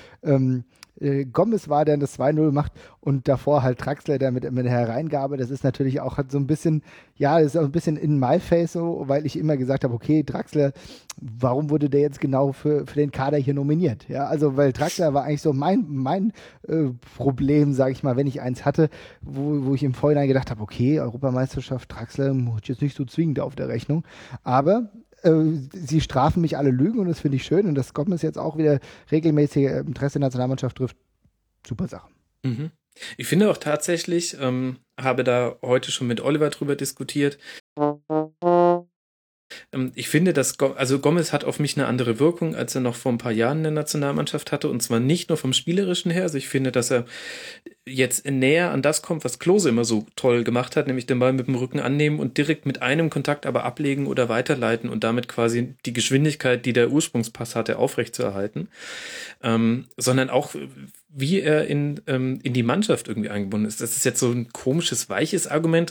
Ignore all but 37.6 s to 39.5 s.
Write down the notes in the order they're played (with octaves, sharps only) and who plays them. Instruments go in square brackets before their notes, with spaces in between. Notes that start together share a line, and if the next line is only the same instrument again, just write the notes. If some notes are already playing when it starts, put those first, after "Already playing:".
[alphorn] D3
D#3
F3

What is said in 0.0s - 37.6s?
ähm, äh, Gomez war, der das 2-0 macht und davor halt Traxler, der mit, mit der Hereingabe, das ist natürlich auch hat so ein bisschen, ja, das ist auch ein bisschen in my face so, weil ich immer gesagt habe, okay, Draxler, warum wurde der jetzt genau für, für den Kader hier nominiert? Ja, also weil Draxler war eigentlich so mein, mein äh, Problem, sage ich mal, wenn ich eins hatte, wo, wo ich im Vorhinein gedacht habe, okay, Europameisterschaft, Draxler muss jetzt nicht so zwingend auf der Rechnung, aber äh, sie strafen mich alle Lügen und das finde ich schön und das Gomez jetzt auch wieder regelmäßig äh, Interesse der Nationalmannschaft trifft. Super Sache. Mhm. Ich finde auch tatsächlich, ähm, habe da heute schon mit Oliver drüber diskutiert.